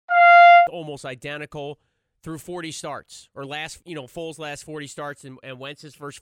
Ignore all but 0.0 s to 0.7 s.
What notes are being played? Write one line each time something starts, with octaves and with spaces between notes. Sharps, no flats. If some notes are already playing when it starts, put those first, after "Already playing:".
F5